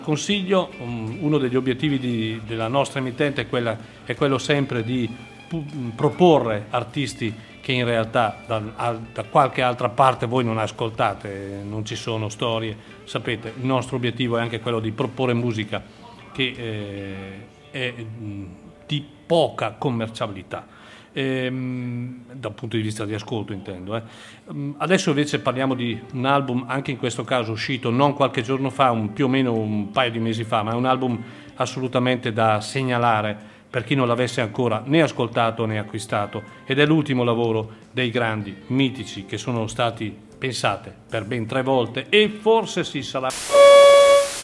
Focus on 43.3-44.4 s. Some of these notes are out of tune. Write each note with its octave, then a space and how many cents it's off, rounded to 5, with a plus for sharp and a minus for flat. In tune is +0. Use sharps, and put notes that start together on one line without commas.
C#5 +25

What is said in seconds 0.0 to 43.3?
consiglio, um, uno degli obiettivi di, della nostra emittente è, quella, è quello sempre di pu- proporre artisti che in realtà da, da, qualche altra parte voi non ascoltate, non ci sono storie, sapete, il nostro obiettivo è anche quello di proporre musica che eh, è mh, di poca commerciabilità ehm, dal punto di vista di ascolto intendo. Eh. Mm, adesso invece parliamo di un album, anche in questo caso uscito non qualche giorno fa, un, più o meno un paio di mesi fa, ma è un album assolutamente da segnalare per chi non l'avesse ancora né ascoltato né acquistato ed è l'ultimo lavoro dei grandi mitici che sono stati pensate per ben tre volte e forse si sarà